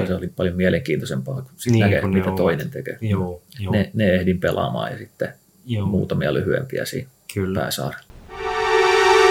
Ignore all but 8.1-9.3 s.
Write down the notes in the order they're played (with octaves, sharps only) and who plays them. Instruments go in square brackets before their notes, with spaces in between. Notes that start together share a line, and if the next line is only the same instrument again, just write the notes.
[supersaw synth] F#4 G4 A4 A#5 D6